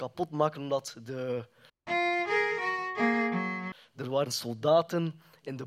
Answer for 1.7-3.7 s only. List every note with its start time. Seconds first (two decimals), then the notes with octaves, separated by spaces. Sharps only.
1.87 F4
2.28 G#4 A#4
2.60 F#4
2.95 A#3 G#4
3.31 F#3